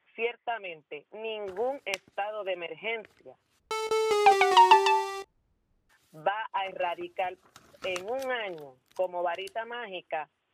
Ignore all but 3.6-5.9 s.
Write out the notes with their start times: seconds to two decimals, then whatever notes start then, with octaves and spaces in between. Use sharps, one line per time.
3.71 A4
3.91 A4
4.11 G#4
4.26 G5
4.31 G4
4.41 F#5
4.51 F#4
4.57 A#5
4.71 G4 A5
4.86 A5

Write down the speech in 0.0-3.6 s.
ciertamente ningún estado de emergencia